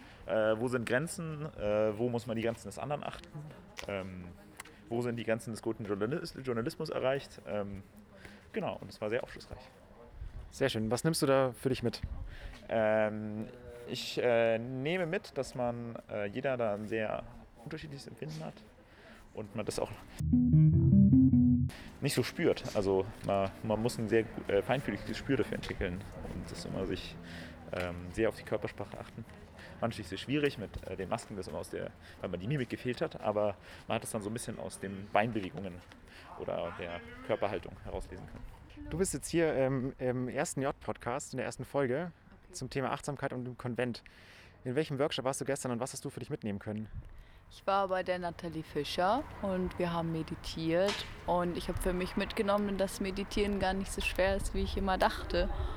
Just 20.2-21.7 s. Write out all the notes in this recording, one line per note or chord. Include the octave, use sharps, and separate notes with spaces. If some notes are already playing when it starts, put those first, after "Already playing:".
Already playing: E1 D#2
B3
D#3
F#1 E2 C3 E3
G3
C4
B3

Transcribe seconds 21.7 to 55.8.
nicht so spürt. Also man, man muss ein sehr äh, feinfühliges Gespür dafür entwickeln und das immer sich ähm, sehr auf die Körpersprache achten. Manchmal ist es schwierig mit äh, den Masken, das immer aus der, weil man die Mimik gefehlt hat, aber man hat es dann so ein bisschen aus den Beinbewegungen oder der Körperhaltung herauslesen können. Du bist jetzt hier ähm, im ersten J-Podcast, in der ersten Folge okay. zum Thema Achtsamkeit und dem Konvent. In welchem Workshop warst du gestern und was hast du für dich mitnehmen können? Ich war bei der Nathalie Fischer und wir haben meditiert und ich habe für mich mitgenommen, dass Meditieren gar nicht so schwer ist, wie ich immer dachte